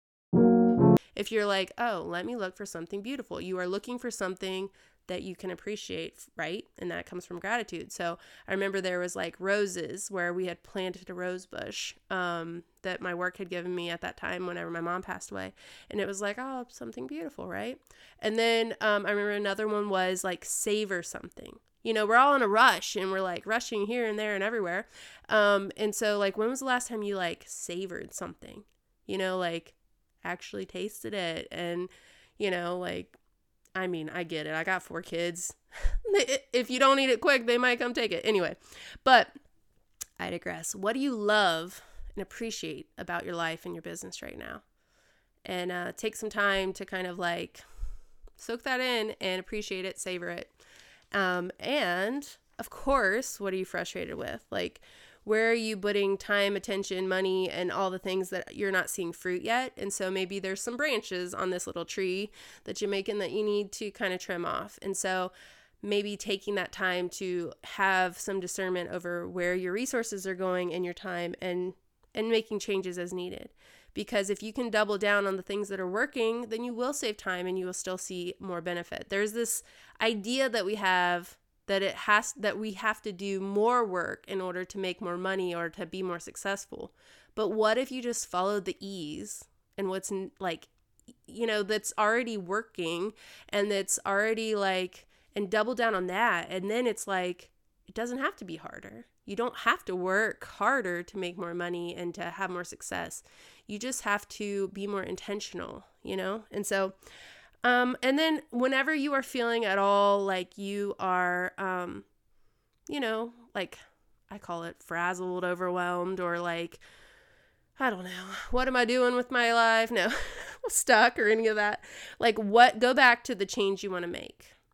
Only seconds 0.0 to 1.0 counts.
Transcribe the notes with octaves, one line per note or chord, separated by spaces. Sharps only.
B1 B2 F#3 A#3
C#3 F3 A3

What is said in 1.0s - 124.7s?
if you're like, oh, let me look for something beautiful, you are looking for something that you can appreciate, right? And that comes from gratitude. So I remember there was like roses where we had planted a rose bush um, that my work had given me at that time whenever my mom passed away. And it was like, oh, something beautiful, right? And then um, I remember another one was like savor something. You know, we're all in a rush and we're like rushing here and there and everywhere. Um, and so, like, when was the last time you like savored something? You know, like actually tasted it and, you know, like I mean, I get it. I got four kids. if you don't eat it quick, they might come take it. Anyway, but I digress. What do you love and appreciate about your life and your business right now? And uh, take some time to kind of like soak that in and appreciate it, savor it. Um, and of course, what are you frustrated with? Like, where are you putting time, attention, money, and all the things that you're not seeing fruit yet? And so maybe there's some branches on this little tree that you're making that you need to kind of trim off. And so maybe taking that time to have some discernment over where your resources are going and your time and and making changes as needed. Because if you can double down on the things that are working, then you will save time and you will still see more benefit. There's this idea that we have that it has that we have to do more work in order to make more money or to be more successful. But what if you just followed the ease and what's like you know that's already working and that's already like and double down on that and then it's like it doesn't have to be harder. You don't have to work harder to make more money and to have more success. You just have to be more intentional, you know? And so um, and then whenever you are feeling at all like you are, um, you know, like I call it frazzled, overwhelmed, or like, I don't know, what am I doing with my life? No, stuck or any of that. Like, what, go back to the change you want to make.